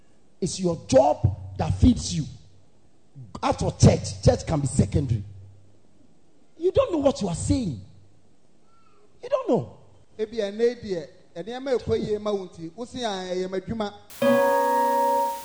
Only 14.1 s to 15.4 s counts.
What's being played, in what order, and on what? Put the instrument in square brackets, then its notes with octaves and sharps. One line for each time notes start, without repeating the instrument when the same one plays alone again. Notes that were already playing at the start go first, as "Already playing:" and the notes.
[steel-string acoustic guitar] B3 C#4 [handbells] C#5 [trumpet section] A#5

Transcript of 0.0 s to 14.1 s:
It's your job that feeds you. After church, church can be secondary. You don't know what you are saying. You don't know. ebi ɛnɛ deɛ nneɛma ɛkɔ yie ma wo nti wosi a ɛyɛ m'adwuma